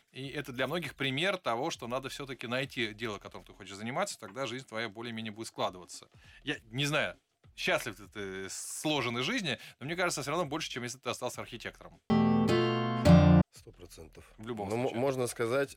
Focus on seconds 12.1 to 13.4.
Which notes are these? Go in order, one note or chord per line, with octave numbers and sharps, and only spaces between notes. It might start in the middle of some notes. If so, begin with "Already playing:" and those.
Already playing: E2 B2 A3 G4
B2 A3 F4
F2 D3 F3 D4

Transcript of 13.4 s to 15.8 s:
Сто процентов. В любом м- случае. можно сказать...